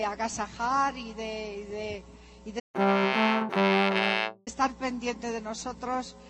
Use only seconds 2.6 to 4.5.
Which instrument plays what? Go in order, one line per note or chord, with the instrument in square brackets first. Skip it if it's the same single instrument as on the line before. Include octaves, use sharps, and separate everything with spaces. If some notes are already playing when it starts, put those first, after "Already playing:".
[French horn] C3 [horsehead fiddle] G3
[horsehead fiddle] A3
[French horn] G2 [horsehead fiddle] G3
[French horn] A2